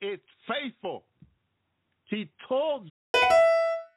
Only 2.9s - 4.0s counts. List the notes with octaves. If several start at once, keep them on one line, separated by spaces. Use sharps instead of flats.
B4
F#5
E5